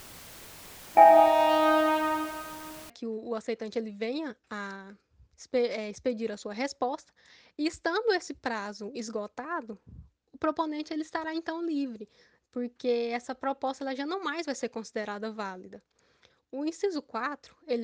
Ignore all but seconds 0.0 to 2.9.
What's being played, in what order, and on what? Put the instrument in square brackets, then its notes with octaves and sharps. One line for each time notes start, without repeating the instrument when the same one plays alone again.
[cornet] D#4 [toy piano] E5 G5 G#5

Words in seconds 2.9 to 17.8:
que o, o aceitante ele venha a é, expedir a sua resposta, e estando esse prazo esgotado, o proponente ele estará então livre, porque essa proposta ela já não mais vai ser considerada válida. O inciso 4, ele